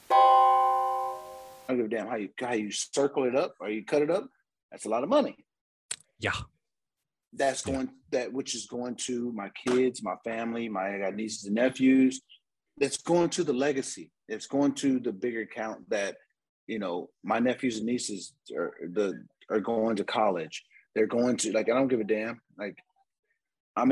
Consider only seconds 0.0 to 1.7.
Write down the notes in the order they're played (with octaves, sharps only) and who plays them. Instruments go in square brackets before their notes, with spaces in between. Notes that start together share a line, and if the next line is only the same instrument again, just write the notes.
[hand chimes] F#4 C5 D#5 G5 B5 C6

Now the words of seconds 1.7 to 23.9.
don't give a damn how you how you circle it up or you cut it up. That's a lot of money. yeah. That's going that which is going to my kids, my family, my I got nieces and nephews. That's going to the legacy. It's going to the bigger count that you know my nephews and nieces are the are going to college. They're going to like I don't give a damn. Like I'm